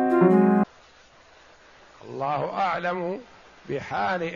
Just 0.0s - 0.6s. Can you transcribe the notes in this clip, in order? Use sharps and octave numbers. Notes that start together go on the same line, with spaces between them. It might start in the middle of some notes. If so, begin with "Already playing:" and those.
Already playing: C4 D#4 F#4
F4
F#3
G#3